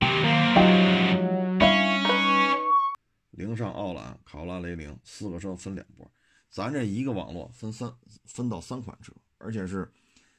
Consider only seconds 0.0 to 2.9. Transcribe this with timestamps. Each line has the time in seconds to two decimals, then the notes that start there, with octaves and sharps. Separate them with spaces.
0.02 C3 D#3 F#3 G4
0.24 F#2 A#3 C4
0.56 F3 F#3 G#3 D#4 F4 G4
1.61 G3 C#4 D4 E4 E5 F5 C#6
2.05 D#4 B4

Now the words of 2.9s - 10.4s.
凌尚、傲揽、卡罗拉、雷凌四个车分两波，咱这一个网络分三分到三款车，而且是